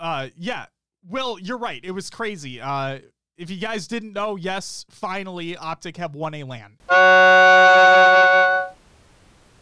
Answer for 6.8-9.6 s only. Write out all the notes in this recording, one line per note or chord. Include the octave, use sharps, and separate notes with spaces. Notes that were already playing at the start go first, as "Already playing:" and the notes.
C#5 F#5